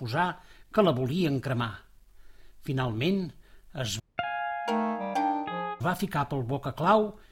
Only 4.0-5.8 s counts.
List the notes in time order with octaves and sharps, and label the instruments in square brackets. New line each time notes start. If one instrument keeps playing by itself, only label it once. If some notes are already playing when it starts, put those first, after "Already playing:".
[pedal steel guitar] F5 G#5
[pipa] D#3 A#4 [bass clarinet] A3
[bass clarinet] G3
[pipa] D#3 G5 [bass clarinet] D4
[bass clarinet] F3 [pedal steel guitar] G#4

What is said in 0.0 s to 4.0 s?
fosar que la volien cremar. Finalment es